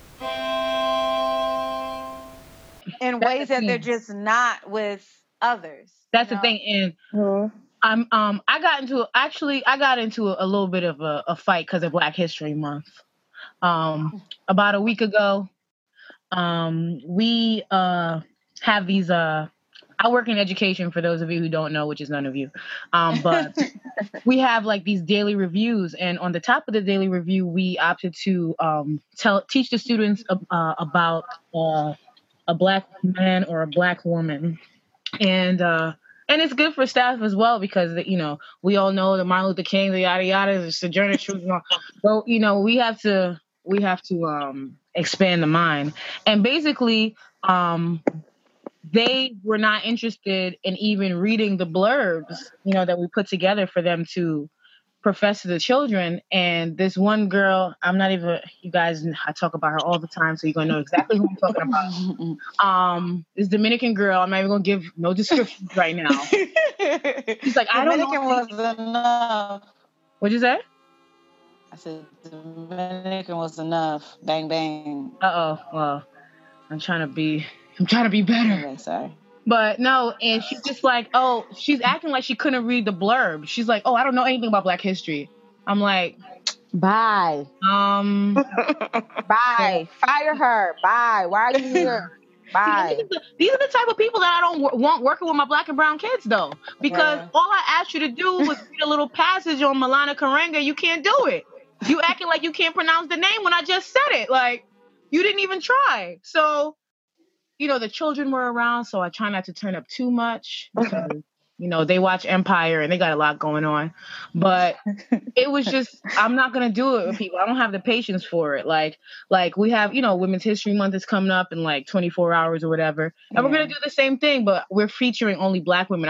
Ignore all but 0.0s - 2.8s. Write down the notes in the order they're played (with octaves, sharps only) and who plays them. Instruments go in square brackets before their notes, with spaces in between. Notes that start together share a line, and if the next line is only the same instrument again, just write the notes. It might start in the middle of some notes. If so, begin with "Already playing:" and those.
[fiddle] C4 E5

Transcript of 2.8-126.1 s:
in ways that they're just not with others. That's you the thing. And Mhm. I'm um I got into actually I got into a, a little bit of a, a fight because of Black History Month. Um, about a week ago, um, we uh have these uh. I work in education for those of you who don't know, which is none of you. Um, but we have like these daily reviews, and on the top of the daily review, we opted to um, tell teach the students uh, about uh, a black man or a black woman, and uh, and it's good for staff as well because you know we all know the Martin Luther King, the yada yada, the Sojourner Truth, and all. Well, you know we have to we have to um, expand the mind, and basically. Um, they were not interested in even reading the blurbs, you know, that we put together for them to profess to the children. And this one girl, I'm not even, you guys, I talk about her all the time, so you're gonna know exactly who I'm talking about. Um, this Dominican girl, I'm not even gonna give no descriptions right now. She's like, I don't Dominican know. was enough. What'd you say? I said Dominican was enough. Bang bang. Uh oh. Well, I'm trying to be, I'm trying to be better. Okay, sorry. But no, and she's just like, oh, she's acting like she couldn't read the blurb. She's like, oh, I don't know anything about Black history. I'm like, Bye. um, Bye. Fire her. Bye. Why are you here? Bye. these, are the, these are the type of people that I don't w- want working with my black and brown kids, though, because Right. all I asked you to do was read a little passage on Maulana Karenga. You can't do it. You acting like you can't pronounce the name when I just said it. Like you didn't even try. So, you know, the children were around, so I try not to turn up too much because you know they watch Empire and they got a lot going on. But it was just I'm not gonna do it with people. I don't have the patience for it. Like like we have you know Women's History Month is coming up in like 24 hours or whatever, and we're gonna do the same thing, but we're featuring only Black women.